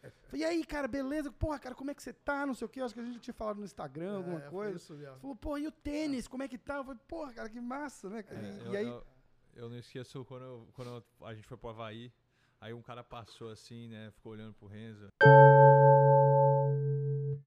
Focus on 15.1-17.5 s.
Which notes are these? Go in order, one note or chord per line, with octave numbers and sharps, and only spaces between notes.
C#3 A4 C#5 A5 G6